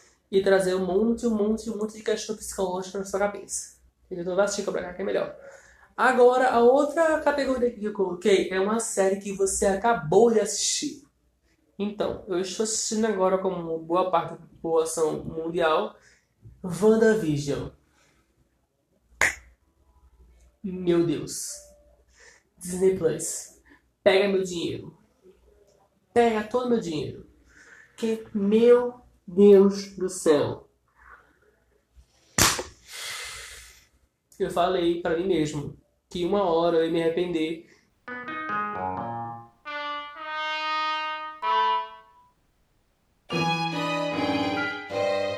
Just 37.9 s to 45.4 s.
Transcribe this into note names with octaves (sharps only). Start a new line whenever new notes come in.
B3
D#4
G#3
F#2
A#2
D4
D#4
A3 B5
E3 B3 G#5 D6 F7
D4 D5 D#5 B5 D#6
A1 F#2 D4 D#4 G#4 G5
F6 B6
G2 G3 C5 D#5 G5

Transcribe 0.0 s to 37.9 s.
e trazer um monte, um monte, um monte de questão psicológica na sua cabeça. Então vai assistir Cobra que é melhor. Agora, a outra categoria que eu coloquei é uma série que você acabou de assistir. Então, eu estou assistindo agora como boa parte da população mundial WandaVision. Meu Deus. Disney Plus. Pega meu dinheiro. Pega todo meu dinheiro. Que meu Deus do céu. Eu falei para mim mesmo que uma hora eu ia me arrepender